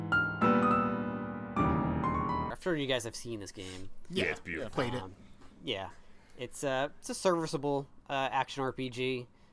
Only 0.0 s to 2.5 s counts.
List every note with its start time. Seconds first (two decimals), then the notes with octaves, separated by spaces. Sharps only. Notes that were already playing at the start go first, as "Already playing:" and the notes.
Already playing: G#2 E3
0.12 F6
0.41 A#2 G3 B3 E6
0.63 D#6
0.71 E6
1.56 E1 D#2 C#3 E3 G3 D6
2.04 C6
2.14 C#6
2.29 B5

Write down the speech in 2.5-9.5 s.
I'm sure you guys have seen this game. Yeah, it's beautiful. Played it. Um, yeah, it's uh, it's a serviceable uh, action RPG,